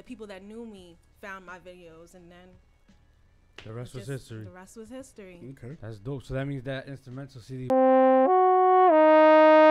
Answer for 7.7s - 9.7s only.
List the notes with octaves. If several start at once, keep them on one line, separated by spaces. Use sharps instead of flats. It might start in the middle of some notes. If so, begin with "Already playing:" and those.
Already playing: C4
F#4
D#4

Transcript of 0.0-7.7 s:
the people that knew me found my videos and then The rest was just- history. the rest was history Okay. That's dope. So that means that instrumental CD